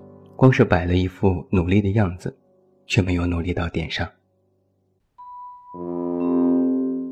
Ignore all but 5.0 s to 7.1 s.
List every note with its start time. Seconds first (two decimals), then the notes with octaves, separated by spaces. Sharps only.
5.18 B5
5.75 F2
6.20 C4 G4